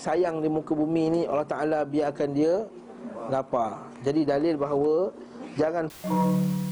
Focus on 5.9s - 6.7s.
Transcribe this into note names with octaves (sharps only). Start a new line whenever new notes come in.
D3 F#3 D#4